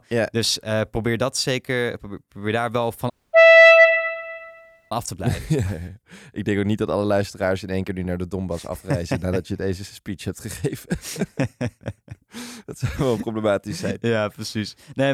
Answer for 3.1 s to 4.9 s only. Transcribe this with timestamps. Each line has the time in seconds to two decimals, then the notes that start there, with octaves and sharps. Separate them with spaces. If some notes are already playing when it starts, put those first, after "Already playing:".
3.34 E5